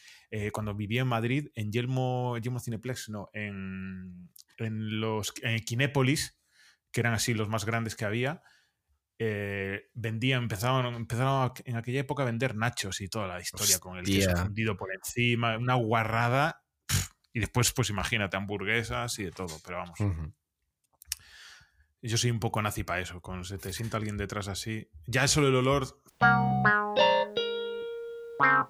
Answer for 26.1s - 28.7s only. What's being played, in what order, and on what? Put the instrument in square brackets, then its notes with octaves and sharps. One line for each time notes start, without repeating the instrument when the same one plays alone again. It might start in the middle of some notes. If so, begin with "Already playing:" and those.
[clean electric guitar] C2 F#5 [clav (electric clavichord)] A#3
[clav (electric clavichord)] G#3
[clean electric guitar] C5 D5 A#5
A#4
[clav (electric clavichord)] C#3 C4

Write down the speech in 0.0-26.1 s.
eh, cuando vivía en Madrid, en Yelmo, Yelmo Cineplex, no, en, en los en Kinépolis, que eran así los más grandes que había, eh, vendían, empezaron, empezaron en aquella época a vender nachos y toda la historia con el queso fundido por encima, una guarrada. y después, pues imagínate, hamburguesas y de todo, pero vamos. Yo soy un poco nazi para eso. Cuando se te sienta alguien detrás así, ya solo el olor